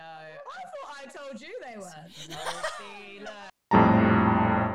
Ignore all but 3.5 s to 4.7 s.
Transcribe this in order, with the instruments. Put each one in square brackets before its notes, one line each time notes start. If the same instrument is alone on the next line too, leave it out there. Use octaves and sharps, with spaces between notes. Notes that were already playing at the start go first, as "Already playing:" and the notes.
[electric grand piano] A#1 F2 A2 G3 A5 A#5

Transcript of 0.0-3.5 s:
I thought I told you they were. See, look,